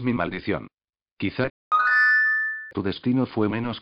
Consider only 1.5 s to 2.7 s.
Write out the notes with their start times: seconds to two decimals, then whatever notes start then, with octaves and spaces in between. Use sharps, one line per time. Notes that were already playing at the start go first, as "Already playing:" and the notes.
1.72 D#6
1.79 F#6
1.87 A6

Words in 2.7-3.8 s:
tu destino fue menos